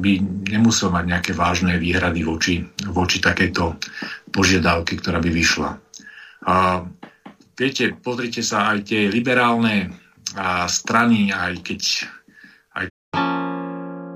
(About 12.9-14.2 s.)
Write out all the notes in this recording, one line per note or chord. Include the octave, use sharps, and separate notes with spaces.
F3 A#3 C#4 A5